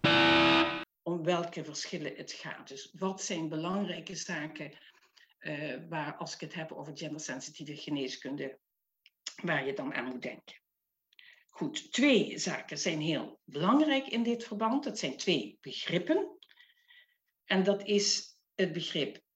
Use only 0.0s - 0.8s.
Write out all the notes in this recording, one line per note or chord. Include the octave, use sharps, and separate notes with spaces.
E4 D5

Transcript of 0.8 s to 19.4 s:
om welke verschillen het gaat. Dus wat zijn belangrijke zaken uh, waar, als ik het heb over gendersensitieve geneeskunde, waar je dan aan moet denken. Goed, twee zaken zijn heel belangrijk in dit verband. Dat zijn twee begrippen. En dat is het begrip